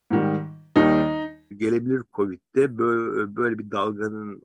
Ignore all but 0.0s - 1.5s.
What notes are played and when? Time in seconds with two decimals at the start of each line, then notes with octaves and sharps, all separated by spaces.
0.11 G#2 D#3 G3
0.76 D#2 D#3 G3 D#4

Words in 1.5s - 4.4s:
gelebilir Covid'de. Böyle, bir dalganın